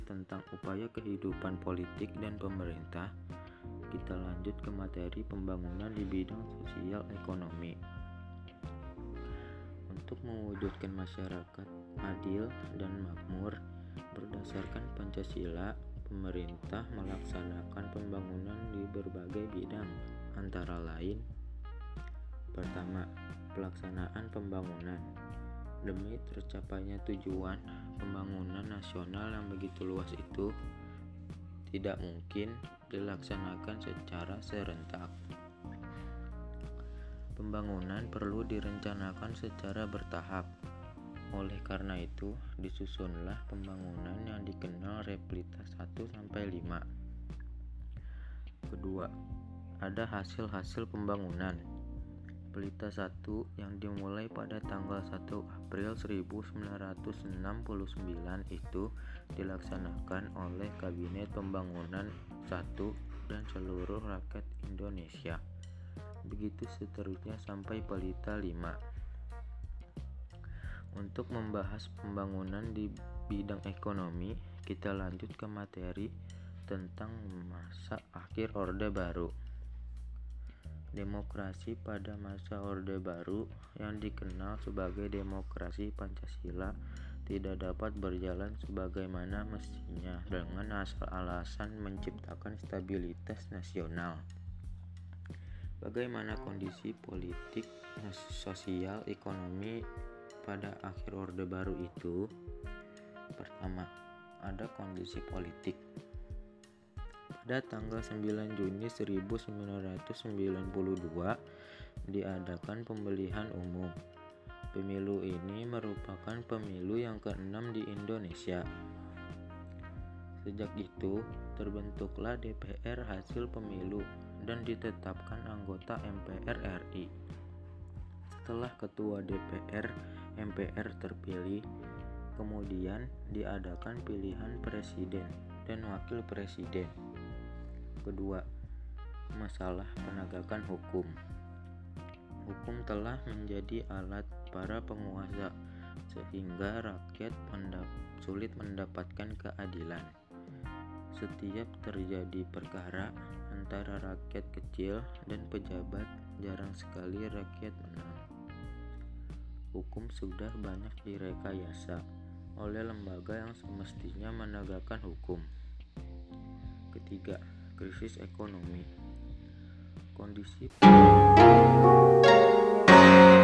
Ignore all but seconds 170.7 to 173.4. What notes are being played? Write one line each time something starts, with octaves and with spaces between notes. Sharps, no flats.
C#2 G2 F3 G3 D4 G#4
C3 A#3 E4 F4 A#4 D#5
F#4 G4
G#3 C#5 F5 A#5
F#2 F#3 C5 D#5 A#5 C#6 A#6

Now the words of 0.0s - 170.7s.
tentang upaya kehidupan politik dan pemerintah, kita lanjut ke materi pembangunan di bidang sosial ekonomi. Untuk mewujudkan masyarakat adil dan makmur berdasarkan Pancasila, pemerintah melaksanakan pembangunan di berbagai bidang, antara lain: pertama, pelaksanaan pembangunan demi tercapainya tujuan pembangunan nasional yang begitu luas itu tidak mungkin dilaksanakan secara serentak. Pembangunan perlu direncanakan secara bertahap. Oleh karena itu, disusunlah pembangunan yang dikenal replita 1 sampai 5. Kedua, ada hasil-hasil pembangunan Pelita 1 yang dimulai pada tanggal 1 April 1969 itu dilaksanakan oleh Kabinet Pembangunan 1 dan seluruh rakyat Indonesia. Begitu seterusnya sampai Pelita 5. Untuk membahas pembangunan di bidang ekonomi, kita lanjut ke materi tentang masa akhir Orde Baru. Demokrasi pada masa Orde Baru yang dikenal sebagai demokrasi Pancasila tidak dapat berjalan sebagaimana mestinya dengan asal alasan menciptakan stabilitas nasional. Bagaimana kondisi politik, sosial, ekonomi pada akhir Orde Baru itu? Pertama, ada kondisi politik pada tanggal 9 Juni 1992 diadakan pemilihan umum. Pemilu ini merupakan pemilu yang keenam di Indonesia. Sejak itu, terbentuklah DPR hasil pemilu dan ditetapkan anggota MPR RI. Setelah ketua DPR MPR terpilih, kemudian diadakan pilihan presiden dan wakil presiden. Kedua, masalah penegakan hukum. Hukum telah menjadi alat para penguasa sehingga rakyat mendap sulit mendapatkan keadilan. Setiap terjadi perkara antara rakyat kecil dan pejabat, jarang sekali rakyat menang. Hukum sudah banyak direkayasa oleh lembaga yang semestinya menegakkan hukum. Ketiga, krisis ekonomi. Kondisi